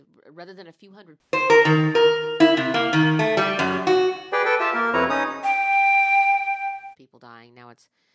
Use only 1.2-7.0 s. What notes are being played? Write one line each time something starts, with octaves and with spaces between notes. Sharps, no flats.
C5
A#4
D#3
A#4
E4
C3
A#3
D#3
A3
G3
F#2
F#4
G4 G#4 B4 D5 G5
A4 B4 G5
F4 G4 E5 A5
A#3 A#4
F2 C3 E4 B4 C#5 A#5
C#4 D#4 D#6
G5